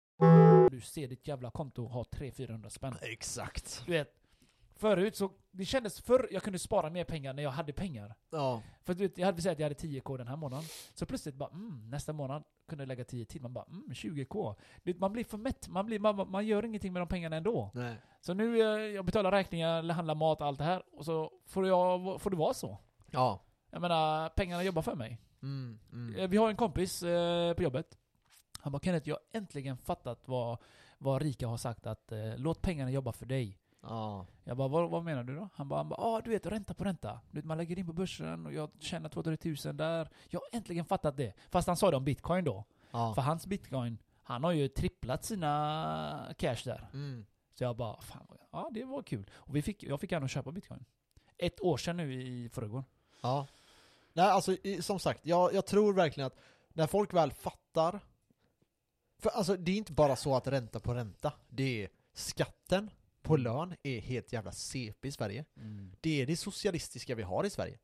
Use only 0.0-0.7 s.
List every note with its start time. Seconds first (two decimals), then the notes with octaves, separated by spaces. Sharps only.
0.22 E3 G4
0.36 A4
0.51 F#4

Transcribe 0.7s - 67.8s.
du ser ditt jävla konto ha 300-400 spänn? Exakt. Du vet, förut så, det kändes förr jag kunde spara mer pengar när jag hade pengar. Ja. För du vet, jag hade säga att jag hade 10k den här månaden. Så plötsligt bara, mm, nästa månad kunde jag lägga 10 till. Man bara, mm, 20k. Du vet, man blir för mätt, man, blir, man, man gör ingenting med de pengarna ändå. Nej. Så nu, eh, jag betalar räkningar, handlar mat allt det här. Och så får, jag, får det vara så. Ja. Jag menar, pengarna jobbar för mig. Mm, mm. Eh, Vi har en kompis eh, på jobbet. Han bara Kenneth, jag har äntligen fattat vad, vad Rika har sagt att eh, låt pengarna jobba för dig. Ja. Jag bara, vad, vad menar du då? Han bara, han bara, ah, du vet ränta på ränta. Du vet, man lägger in på börsen och jag tjänar 200 000 där. Jag har äntligen fattat det. Fast han sa det om bitcoin då. Ja. För hans bitcoin, han har ju tripplat sina cash där. Mm. Så jag bara, fan, ja det var kul. Och vi fick, jag fick gärna köpa bitcoin. Ett år sedan nu i förrgår. Ja. Nej, alltså som sagt, jag, jag tror verkligen att när folk väl fattar För alltså det är inte bara så att ränta på ränta, det är skatten på lön är helt jävla CP i Sverige. Det är det socialistiska vi har i Sverige.